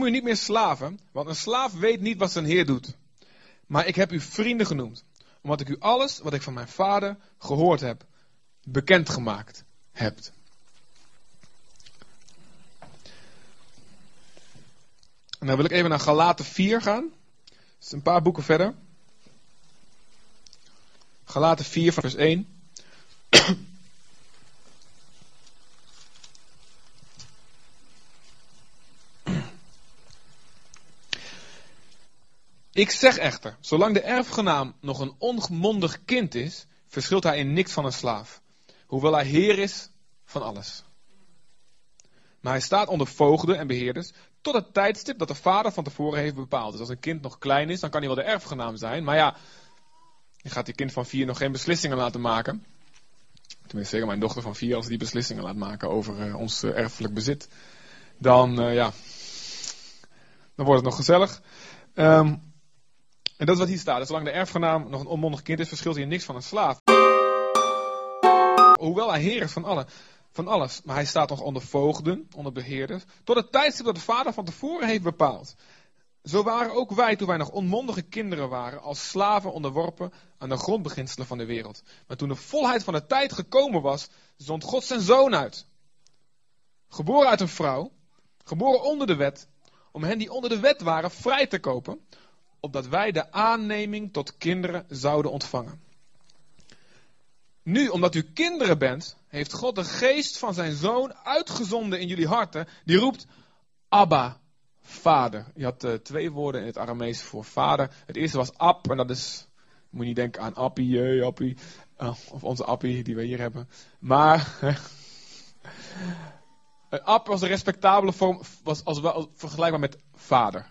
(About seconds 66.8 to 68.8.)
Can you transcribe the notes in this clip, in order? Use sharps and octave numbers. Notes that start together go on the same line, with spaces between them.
G4 C5 D#5 D6
D6
F#4 A4 C5
D#6